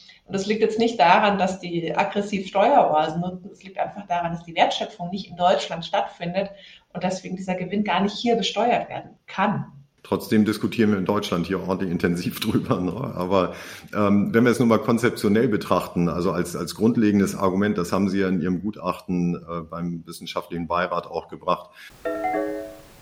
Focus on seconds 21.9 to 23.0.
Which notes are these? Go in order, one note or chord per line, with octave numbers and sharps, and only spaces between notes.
D#4 G#4 B4 E5
E5
F#5
D#4 G#4 C#5 E5